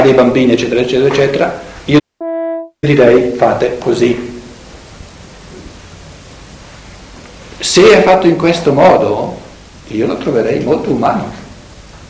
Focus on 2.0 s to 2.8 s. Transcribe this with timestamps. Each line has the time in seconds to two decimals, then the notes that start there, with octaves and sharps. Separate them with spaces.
2.21 E4